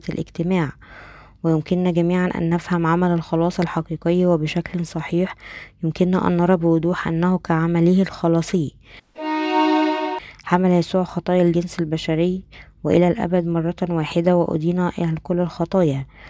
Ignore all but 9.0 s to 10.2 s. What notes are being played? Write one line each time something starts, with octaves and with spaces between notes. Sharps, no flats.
D#4 F#4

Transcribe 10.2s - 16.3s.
حمل يسوع خطايا الجنس البشري وإلى الأبد مرة واحدة وأدين إلى كل الخطايا.